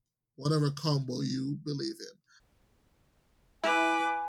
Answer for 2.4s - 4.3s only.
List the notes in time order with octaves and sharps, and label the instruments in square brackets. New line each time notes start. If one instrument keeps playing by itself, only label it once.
[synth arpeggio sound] E4 [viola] B4 D6 [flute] G#5